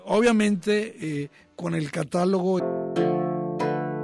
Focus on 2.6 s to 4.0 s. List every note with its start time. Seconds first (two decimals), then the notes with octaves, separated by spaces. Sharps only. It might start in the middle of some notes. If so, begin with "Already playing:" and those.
Already playing: C3 F3 A3
2.96 D3 F3 A3
3.59 D3 A3 B4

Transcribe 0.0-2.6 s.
obviamente eh, con el catálogo